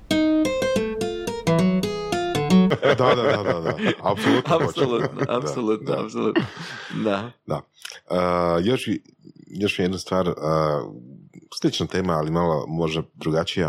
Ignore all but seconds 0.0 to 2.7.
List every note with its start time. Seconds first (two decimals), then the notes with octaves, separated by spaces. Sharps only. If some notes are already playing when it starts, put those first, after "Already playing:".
0.11 D#4
0.45 C5
0.62 C5
0.76 A3
1.01 F4
1.27 A#4
1.47 E3
1.59 F#3
1.83 G#4
2.12 F4
2.35 D3
2.50 F#3